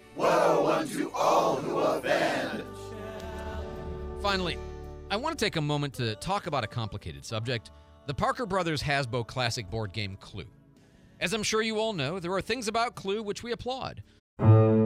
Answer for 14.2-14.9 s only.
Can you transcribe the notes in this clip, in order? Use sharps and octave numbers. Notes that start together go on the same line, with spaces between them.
A2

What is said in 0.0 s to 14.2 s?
Oh Woe unto all who offend. Finally, I want to take a moment to talk about a complicated subject the Parker Brothers Hasbro classic board game Clue. As I'm sure you all know, there are things about Clue which we applaud.